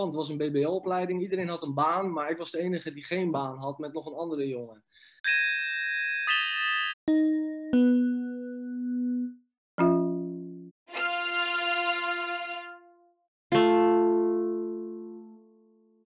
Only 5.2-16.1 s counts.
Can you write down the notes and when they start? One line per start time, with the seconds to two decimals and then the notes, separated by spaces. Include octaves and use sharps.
5.24 G6 G#6 A#6 D#7 E7
6.27 D#6 A6 B6 E7 F7 G7
7.08 D#4
7.73 B3
9.78 F3 C#4 F4 E5
10.91 F4 F6
13.52 A3 F4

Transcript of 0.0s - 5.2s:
Want het was een BBL-opleiding. Iedereen had een baan, maar ik was de enige die geen baan had met nog een andere jongen.